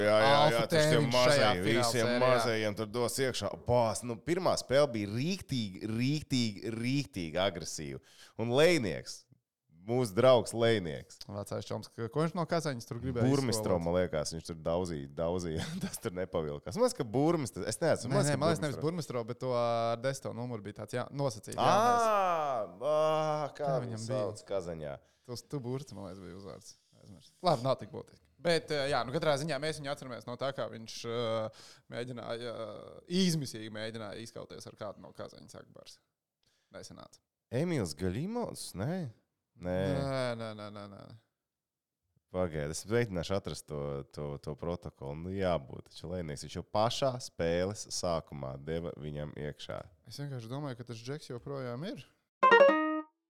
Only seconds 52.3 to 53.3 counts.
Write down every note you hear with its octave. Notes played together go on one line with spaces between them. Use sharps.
C5
A#4
C#5
D#4